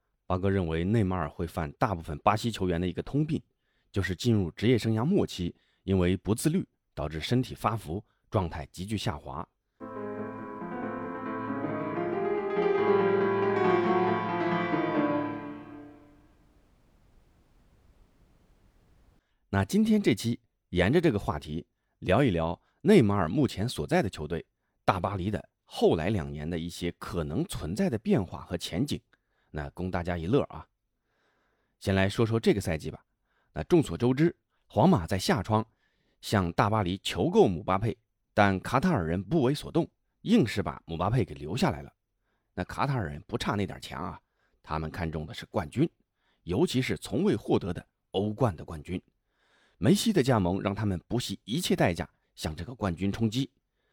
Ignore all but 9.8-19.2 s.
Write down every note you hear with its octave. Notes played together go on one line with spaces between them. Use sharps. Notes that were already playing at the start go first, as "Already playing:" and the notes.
Already playing: A2 C4
G#3
A2
A2
F3
B3
A2 C4
A2
C4
A2
A2 C#3 C#4
D#3 D#4
A2
E3 E4
G#3
F3 F4
G#3 G4
G#4
G#3 G4
G#4
F3
G4
A2 G#4
G3 G4
F3
A2
G#3 G4
F#4
F3
F4
A2 F#3 F#4
A2 F3 F4
F3
E3 E4
F3
A2 D#3 D#4
A2 D3 D4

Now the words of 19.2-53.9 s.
那今天这期沿着这个话题聊一聊内马尔目前所在的球队大巴黎的后来两年的一些可能存在的变化和前景，那供大家一乐啊。先来说说这个赛季吧。那众所周知，皇马在夏窗向大巴黎求购姆巴佩，但卡塔尔人不为所动，硬是把姆巴佩给留下来了。那卡塔尔人不差那点钱啊，他们看中的是冠军，尤其是从未获得的欧冠的冠军。梅西的加盟让他们不惜一切代价向这个冠军冲击。